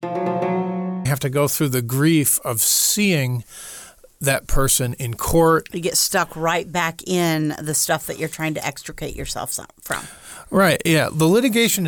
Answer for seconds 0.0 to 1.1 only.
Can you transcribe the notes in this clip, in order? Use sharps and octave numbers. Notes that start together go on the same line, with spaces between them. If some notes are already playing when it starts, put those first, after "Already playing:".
F3
F#3
F3
F#3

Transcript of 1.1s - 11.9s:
have to go through the grief of seeing that person in court You get stuck right back in the stuff that you're trying to extricate yourself from. Right. Yeah. The litigation